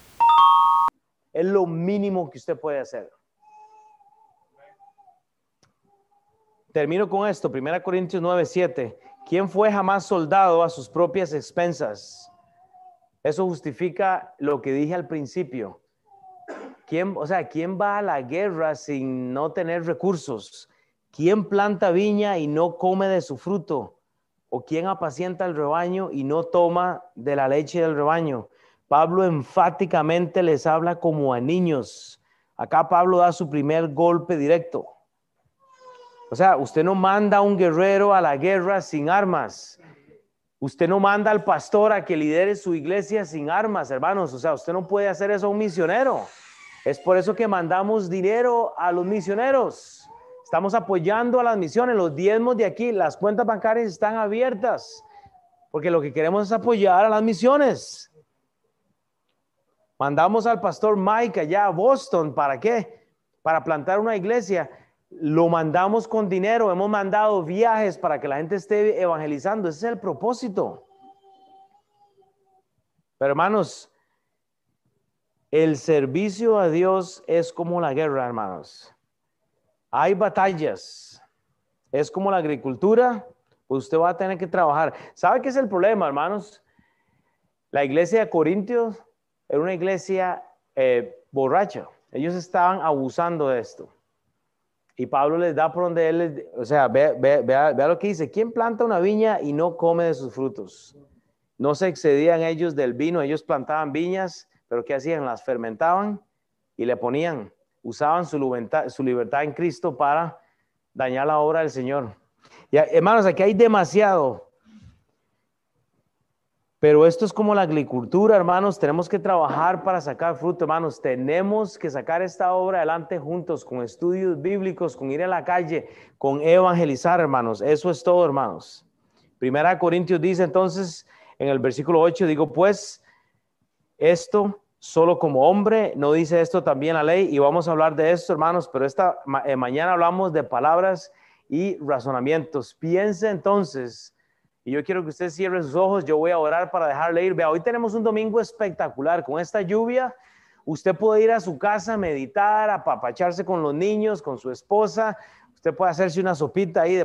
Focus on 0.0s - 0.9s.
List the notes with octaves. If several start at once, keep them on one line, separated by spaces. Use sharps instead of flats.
A#5
D#6
C#6